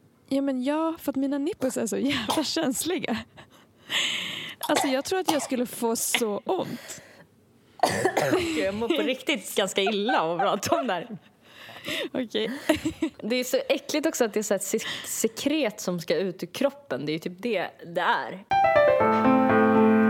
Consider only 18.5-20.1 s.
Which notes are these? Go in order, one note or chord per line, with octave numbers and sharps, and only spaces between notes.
G5
E5
D5
C5
A2 A4
C4
A2
A3